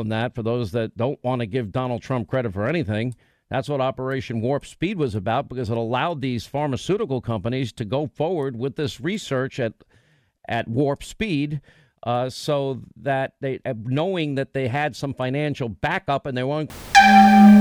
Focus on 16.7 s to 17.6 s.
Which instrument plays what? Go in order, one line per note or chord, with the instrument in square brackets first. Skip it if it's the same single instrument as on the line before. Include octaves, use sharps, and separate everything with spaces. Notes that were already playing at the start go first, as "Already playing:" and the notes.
[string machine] G#3 D5 [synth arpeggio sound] G5